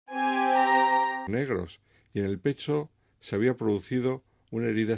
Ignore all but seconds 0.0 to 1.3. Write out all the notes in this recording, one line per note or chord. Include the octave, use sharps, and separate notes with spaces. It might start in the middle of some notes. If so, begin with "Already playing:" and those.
C4 G4 G#5
A#5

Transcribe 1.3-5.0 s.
negros y en el pecho se había producido una herida